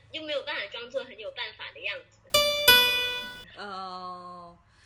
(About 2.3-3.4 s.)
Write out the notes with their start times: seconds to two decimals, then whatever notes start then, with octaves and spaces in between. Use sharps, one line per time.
2.34 D5
2.68 B4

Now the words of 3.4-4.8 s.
哦，